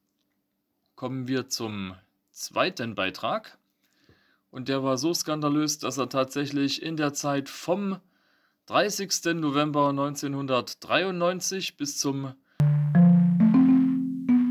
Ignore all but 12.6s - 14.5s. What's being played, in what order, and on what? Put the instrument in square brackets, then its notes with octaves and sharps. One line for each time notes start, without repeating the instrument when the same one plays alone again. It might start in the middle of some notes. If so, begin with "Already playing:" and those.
Already playing: [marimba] D3
F3
A3
C4
C4
B3